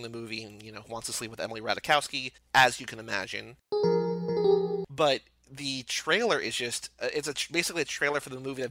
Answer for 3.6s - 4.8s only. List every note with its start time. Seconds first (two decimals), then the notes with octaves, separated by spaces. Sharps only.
3.72 G#4
3.83 F3 A#4
4.28 F3 A#4
4.37 G#4
4.44 G4
4.51 G#4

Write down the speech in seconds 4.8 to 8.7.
But the trailer is just uh, it's a basically a trailer for the movie that